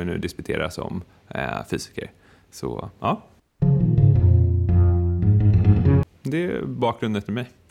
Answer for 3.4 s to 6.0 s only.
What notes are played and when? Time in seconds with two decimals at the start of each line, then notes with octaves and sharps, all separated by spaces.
3.62 C#3 F3
3.80 A#2 D#3
3.97 G#2 C#3
4.15 F2 A#2
4.69 F2
5.22 G#2
5.40 G#2
5.53 F2
5.64 G#2
5.76 F2 A#2
5.85 C#3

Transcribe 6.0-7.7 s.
det är bakgrunden till mig.